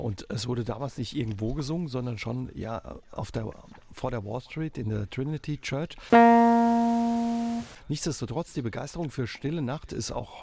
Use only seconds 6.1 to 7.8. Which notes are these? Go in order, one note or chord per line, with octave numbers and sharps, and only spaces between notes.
A#3 F5 A#5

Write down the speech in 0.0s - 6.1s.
und es wurde damals nicht irgendwo gesungen, sondern schon ja auf der, vor der Wall Street in der Trinity Church.